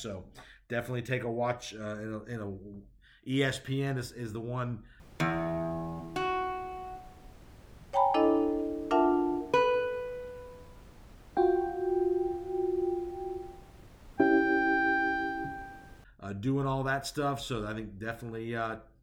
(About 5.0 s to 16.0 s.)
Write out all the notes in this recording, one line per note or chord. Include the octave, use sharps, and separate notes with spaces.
E2
F#4
C#5 G5 G#5 A#5 B5
D4 E4 A4 D#5
D4 F4 A#4 E5 F#5 A5
B4
F4 F#4 G5
C#4 E4 G4 G5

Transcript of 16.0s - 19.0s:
uh, doing all that stuff. So I think definitely uh,